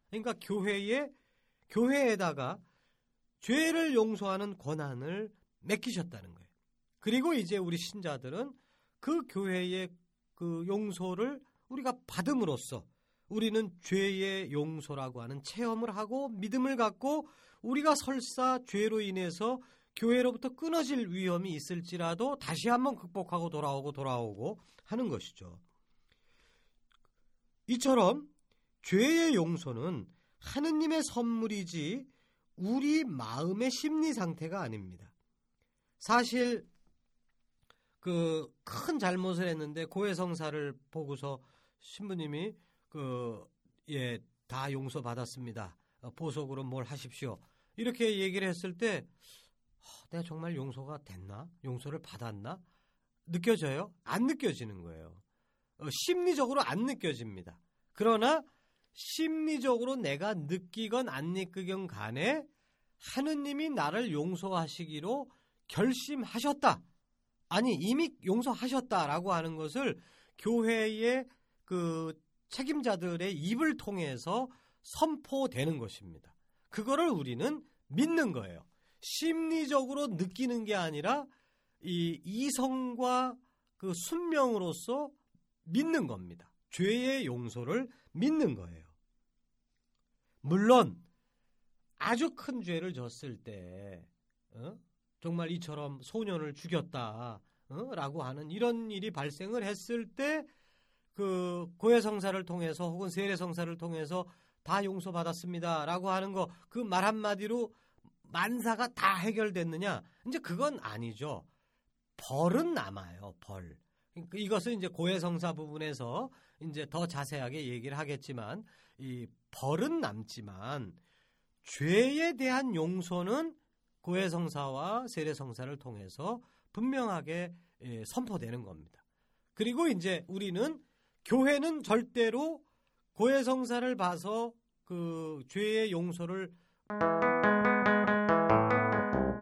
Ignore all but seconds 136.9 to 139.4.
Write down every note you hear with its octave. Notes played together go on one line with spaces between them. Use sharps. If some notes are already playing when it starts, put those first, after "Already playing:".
Already playing: G#3
E3
B3
G#3
B3
G#3
G#3
E3
A2
B3
G#3
C2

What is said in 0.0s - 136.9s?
그러니까 교회에 교회에다가 죄를 용서하는 권한을 맡기셨다는 거예요. 그리고 이제 우리 신자들은 그 교회의 그 용서를 우리가 받음으로써 우리는 죄의 용서라고 하는 체험을 하고 믿음을 갖고 우리가 설사 죄로 인해서 교회로부터 끊어질 위험이 있을지라도 다시 한번 극복하고 돌아오고 돌아오고 하는 것이죠. 이처럼 죄의 용서는 하느님의 선물이지 우리 마음의 심리 상태가 아닙니다. 사실 그 큰 잘못을 했는데 고해성사를 보고서 신부님이 그 예 다 용서 받았습니다. 보석으로 뭘 하십시오. 이렇게 얘기를 했을 때 내가 정말 용서가 됐나? 용서를 받았나? 느껴져요? 안 느껴지는 거예요. 어, 심리적으로 안 느껴집니다. 그러나 심리적으로 내가 느끼건 안 느끼건 간에 하느님이 나를 용서하시기로 결심하셨다. 아니 이미 용서하셨다라고 하는 것을 교회의 그 책임자들의 입을 통해서 선포되는 것입니다. 그거를 우리는 믿는 거예요. 심리적으로 느끼는 게 아니라 이 이성과 그 순명으로서 믿는 겁니다. 죄의 용서를 믿는 거예요. 물론 아주 큰 죄를 졌을 때 어? 정말 이처럼 소년을 죽였다 어? 라고 하는 이런 일이 발생을 했을 때 그 고해 성사를 통해서 혹은 세례 성사를 통해서 다 용서받았습니다 라고 하는 거 그 말 한마디로 만사가 다 해결됐느냐? 이제 그건 아니죠. 벌은 남아요 벌. 이것은 이제 고해성사 부분에서 이제 더 자세하게 얘기를 하겠지만 이 벌은 남지만 죄에 대한 용서는 고해성사와 세례성사를 통해서 분명하게 예, 선포되는 겁니다. 그리고 이제 우리는 교회는 절대로 고해성사를 봐서 그 죄의 용서를